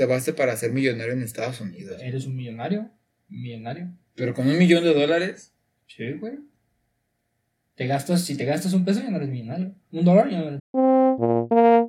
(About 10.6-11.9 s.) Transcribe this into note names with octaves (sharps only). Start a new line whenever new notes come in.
C4
A#2
A#3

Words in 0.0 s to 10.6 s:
te baste para ser millonario en Estados Unidos. ¿Eres un millonario? ¿Un millonario? Pero con un millón de dólares, Sí, güey. Te gastas, si te gastas un peso ya no eres millonario. Un dólar ya no eres